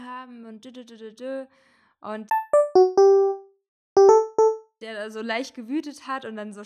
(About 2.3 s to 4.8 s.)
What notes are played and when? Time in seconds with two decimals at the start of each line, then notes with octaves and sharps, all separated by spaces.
2.31 A5
2.53 D5
2.75 F#4
2.97 G4
3.97 G4
4.09 A4
4.38 A4